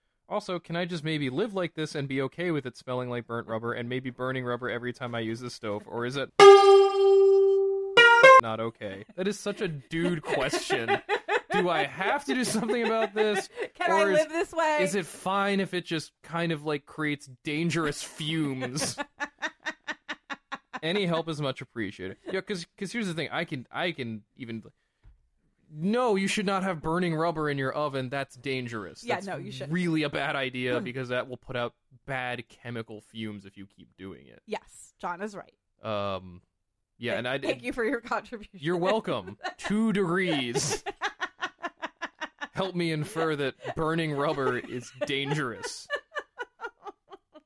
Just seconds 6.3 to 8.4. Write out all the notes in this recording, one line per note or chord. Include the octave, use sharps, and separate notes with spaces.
G4
A#4
C5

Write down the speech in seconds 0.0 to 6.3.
Also, can I just maybe live like this and be okay with it smelling like burnt rubber and maybe burning rubber every time I use the stove, or is it